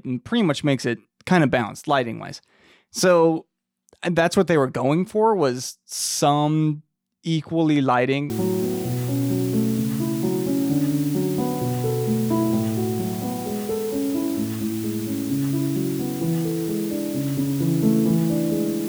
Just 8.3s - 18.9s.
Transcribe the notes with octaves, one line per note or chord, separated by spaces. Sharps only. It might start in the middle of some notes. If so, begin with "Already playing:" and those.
Already playing: A2 F#4
F#3
B3
B2
C#4
F#3
A3
C#3
E4
F#3
C#4
D3
D3
F#3
B3
B2
A4
A3
E4
A2
F#4
F#3
B3
G#3
A4
C#4
E4
A2
A2
G#3
C#4
C#3
E4
F#3
B3
E3
A4
G#3
D4
C#3
C#3
E3
A3
E3
D4
G#3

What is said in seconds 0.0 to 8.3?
and pretty much makes it kind of balanced lighting wise. So and that's what they were going for was some equally lighting.